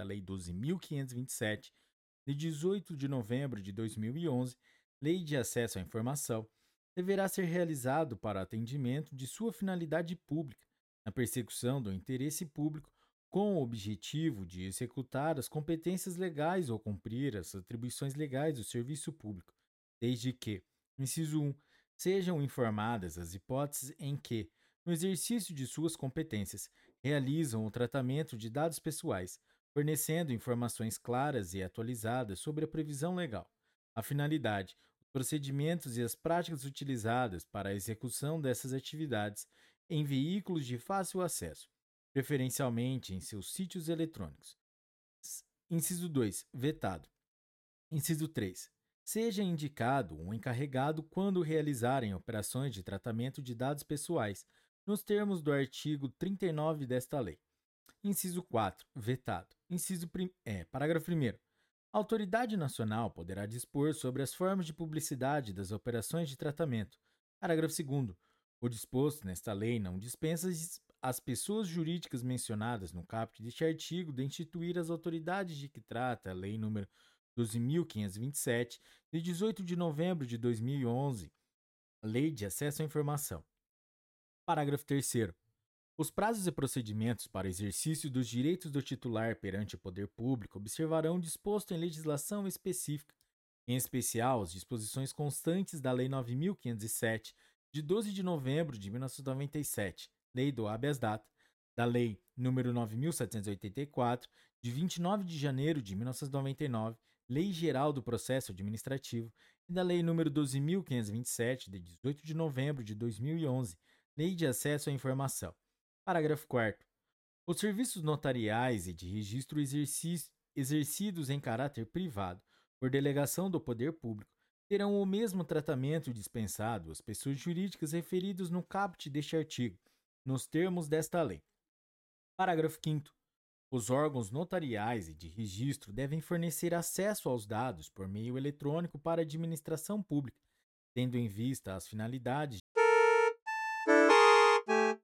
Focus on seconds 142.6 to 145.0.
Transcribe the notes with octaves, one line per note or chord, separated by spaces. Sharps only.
A4 A#4
A5
D4 E4 A4
G#4 A#4 A5 C6 C#6 D#6
A3 G4 G#5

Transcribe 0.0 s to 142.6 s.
Lei 12.527, de 18 de novembro de 2011, Lei de Acesso à Informação, deverá ser realizado para atendimento de sua finalidade pública, na persecução do interesse público, com o objetivo de executar as competências legais ou cumprir as atribuições legais do serviço público, desde que, inciso 1, sejam informadas as hipóteses em que, no exercício de suas competências, realizam o tratamento de dados pessoais, fornecendo informações claras e atualizadas sobre a previsão legal, a finalidade, os procedimentos e as práticas utilizadas para a execução dessas atividades em veículos de fácil acesso, preferencialmente em seus sítios eletrônicos. Inciso 2. Vetado. Inciso 3 seja indicado um encarregado quando realizarem operações de tratamento de dados pessoais, nos termos do artigo 39 desta lei. Inciso 4. Vetado. Inciso é, parágrafo 1. A autoridade nacional poderá dispor sobre as formas de publicidade das operações de tratamento. Parágrafo 2. O disposto nesta lei não dispensa as pessoas jurídicas mencionadas no caput deste artigo de instituir as autoridades de que trata a Lei número 12.527, de 18 de novembro de 2011, Lei de Acesso à Informação. Parágrafo 3. Os prazos e procedimentos para exercício dos direitos do titular perante o poder público observarão disposto em legislação específica, em especial as disposições constantes da Lei 9.507, de 12 de novembro de 1997, Lei do habeas data, da Lei nº 9.784, de 29 de janeiro de 1999, Lei Geral do Processo Administrativo e da Lei nº 12.527, de 18 de novembro de 2011, Lei de Acesso à Informação. Parágrafo 4 Os serviços notariais e de registro exercidos em caráter privado por delegação do poder público terão o mesmo tratamento dispensado às pessoas jurídicas referidos no caput deste artigo, nos termos desta lei. Parágrafo 5 os órgãos notariais e de registro devem fornecer acesso aos dados por meio eletrônico para a administração pública, tendo em vista as finalidades